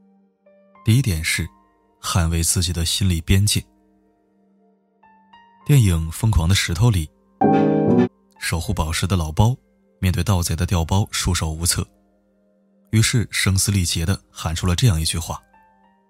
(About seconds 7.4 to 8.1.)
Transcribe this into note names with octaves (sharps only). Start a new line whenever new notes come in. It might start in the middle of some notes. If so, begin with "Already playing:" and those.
D#3 G#3 C#4 G5
A#2 F#3 B3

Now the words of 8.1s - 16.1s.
守护宝石的老包面对盗贼的调包束手无策，于是声嘶力竭地喊出了这样一句话。